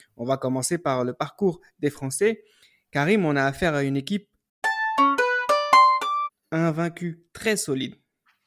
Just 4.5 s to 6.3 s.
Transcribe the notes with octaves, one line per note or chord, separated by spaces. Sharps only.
A5
C#4
B4
D5
C6
D6